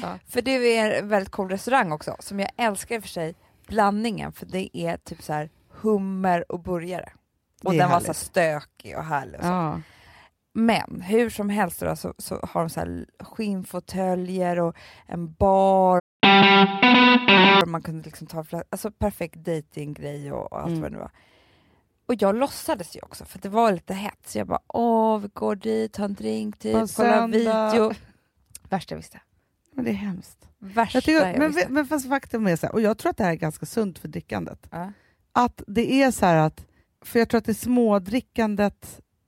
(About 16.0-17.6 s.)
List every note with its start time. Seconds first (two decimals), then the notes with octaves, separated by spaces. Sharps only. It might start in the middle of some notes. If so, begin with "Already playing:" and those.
16.24 G3
16.43 G3
16.83 B3
16.95 B3
17.29 G3
17.37 F#3
17.45 G3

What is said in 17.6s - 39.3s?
och man kunde liksom ta alltså perfekt datinggrej och, och allt Mm. vad det nu var. Och jag låtsades ju också för det var lite hett, så jag bara åh vi går dit, tar en drink typ, en kolla söndag. video. Värsta jag visste. Men det är hemskt. Värsta Jag tycker, jag men, visste. men fast faktum är så här, och jag tror att det här är ganska sunt för drickandet, Ja. att det är så här att, för jag tror att det är smådrickandet